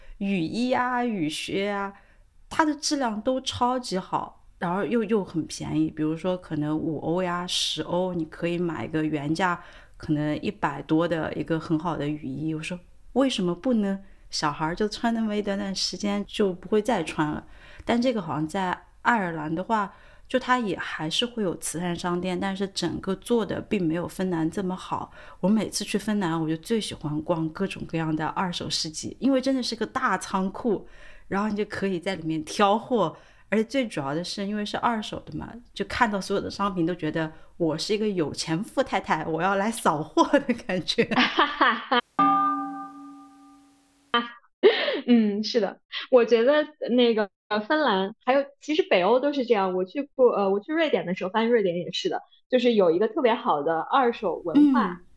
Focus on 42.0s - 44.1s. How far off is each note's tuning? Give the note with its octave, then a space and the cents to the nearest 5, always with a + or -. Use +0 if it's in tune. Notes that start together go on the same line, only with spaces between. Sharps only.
C#4 +25 D6 +40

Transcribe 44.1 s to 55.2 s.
嗯，是的，我觉得那个芬兰还有其实北欧都是这样。我去过呃，我去瑞典的时候，发现瑞典也是的，就是有一个特别好的二手文化，